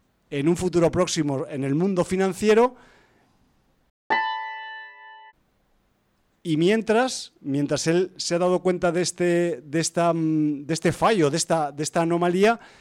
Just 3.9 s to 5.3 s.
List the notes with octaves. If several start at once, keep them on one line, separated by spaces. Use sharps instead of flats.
A5 B5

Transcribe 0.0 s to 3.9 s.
en un futuro próximo en el mundo financiero.